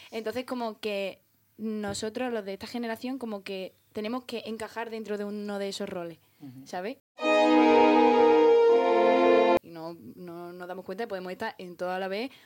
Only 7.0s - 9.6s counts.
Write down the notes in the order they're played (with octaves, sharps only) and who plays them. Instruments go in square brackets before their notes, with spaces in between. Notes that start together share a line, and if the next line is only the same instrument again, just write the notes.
[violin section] B3 D#4 G#4 D#5
A#4
A#4
A3 C4 F4 A4